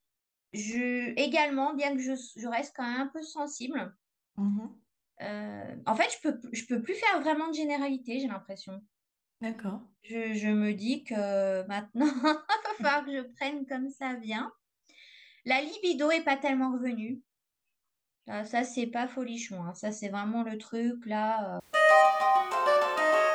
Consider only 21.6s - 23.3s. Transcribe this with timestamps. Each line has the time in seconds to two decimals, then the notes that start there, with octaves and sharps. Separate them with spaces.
21.74 D5 D#5
21.89 G5 C6 D#6
22.05 D5
22.20 G5 C6 D#6
22.35 F#4
22.51 A4 C5 F5
22.66 F#4 D5
22.81 A4 C5 F5
22.96 D#4 D#5
23.12 F#4 A4 C#5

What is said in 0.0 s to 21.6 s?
je, également, bien que je, je reste quand même un peu sensible. Mhm. Euh, en fait, je peux, je peux plus faire vraiment de généralité, j'ai l'impression. D'accord. Je, je me dis que maintenant, il va falloir que je prenne comme ça vient. La libido est pas tellement revenue. Ça, c'est pas folichon. hein. Ça, c'est vraiment le truc là.